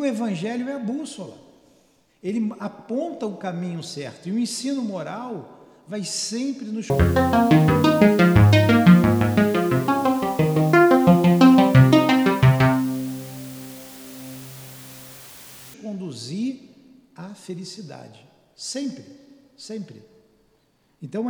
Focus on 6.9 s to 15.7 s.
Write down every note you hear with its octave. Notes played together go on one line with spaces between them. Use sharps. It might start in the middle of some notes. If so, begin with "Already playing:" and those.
Already playing: C#3 F3
F2
C4
A#3
D#3
G2
D#4
G#3
F3
G#2
D#4
A#3
F3
G#2
G#2
G#3
F3
C3
C#4
C4
G3
D#3
D#3
F4
C4
F3
F3
C4
G3
C3
D#4
C4
G3
C3
C3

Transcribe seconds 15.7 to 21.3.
conduzir à felicidade. Sempre, sempre. Então